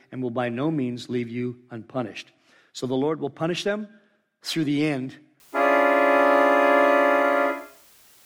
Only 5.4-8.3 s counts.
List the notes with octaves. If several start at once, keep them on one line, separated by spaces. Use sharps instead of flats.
C#4 D4 E4 F4 G#4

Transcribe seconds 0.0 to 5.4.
and will by no means leave you unpunished. So the Lord will punish them through the end